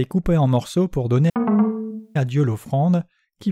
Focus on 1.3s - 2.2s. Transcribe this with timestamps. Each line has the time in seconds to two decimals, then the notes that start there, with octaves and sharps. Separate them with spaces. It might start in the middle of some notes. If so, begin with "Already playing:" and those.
1.36 A#3
1.47 G#3
1.59 A3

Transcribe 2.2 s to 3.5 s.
à Dieu l'offrande qui